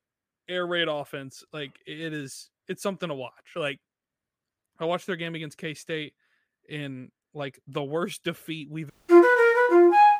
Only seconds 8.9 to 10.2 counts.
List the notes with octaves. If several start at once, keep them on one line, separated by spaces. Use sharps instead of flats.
F4
B4
A#4
B4
F4
G#5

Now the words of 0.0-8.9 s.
air raid offense. Like it is it's something to watch. Like I watched their game against K State in like the worst defeat we've